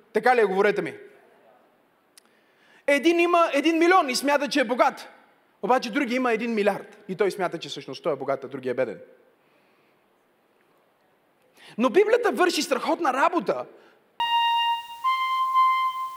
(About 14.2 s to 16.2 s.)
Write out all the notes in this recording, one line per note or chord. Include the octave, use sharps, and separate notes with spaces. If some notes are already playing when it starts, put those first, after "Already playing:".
Already playing: A#5
C6
C6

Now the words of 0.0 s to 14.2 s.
Така ли е, говорете ми? Един има един милион и смята, че е богат. Обаче други има един милиард. И той смята, че всъщност той е богат, а другия е беден. Но Библията върши страхотна работа